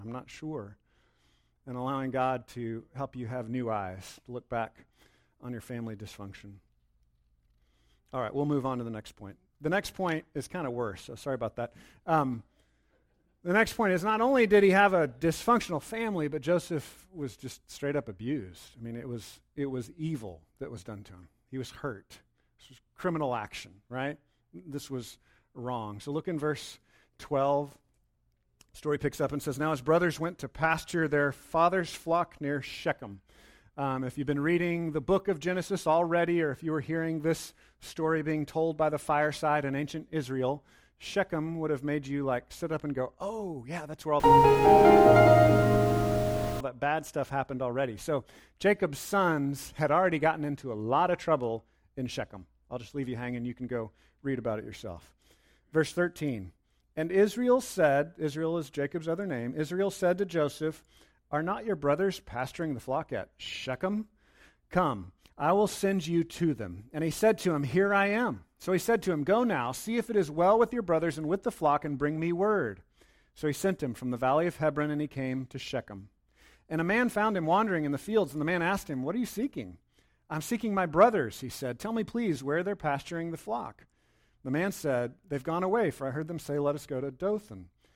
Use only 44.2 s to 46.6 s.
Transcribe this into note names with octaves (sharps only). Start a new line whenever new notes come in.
C#3 A#4 A#5
G#4 G#5
G#3 D#4 G4 G5
G5
F4 F5
A#2 D#5
F5
D#4 D#5
G#3 C4 D#4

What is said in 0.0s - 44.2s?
I'm not sure. And allowing God to help you have new eyes to look back on your family dysfunction. All right, we'll move on to the next point. The next point is kind of worse, so sorry about that. Um, the next point is not only did he have a dysfunctional family, but Joseph was just straight up abused. I mean, it was, it was evil that was done to him. He was hurt. This was criminal action, right? This was wrong. So look in verse 12. Story picks up and says, Now his brothers went to pasture their father's flock near Shechem. Um, if you've been reading the book of Genesis already, or if you were hearing this story being told by the fireside in ancient Israel, Shechem would have made you like sit up and go, oh, yeah, that's where all